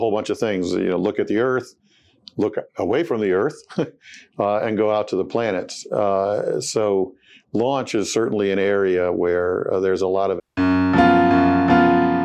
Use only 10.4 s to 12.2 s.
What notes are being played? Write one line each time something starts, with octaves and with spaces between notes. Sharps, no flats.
F#2
F3 B3 F4
F#2
F3 B3 F4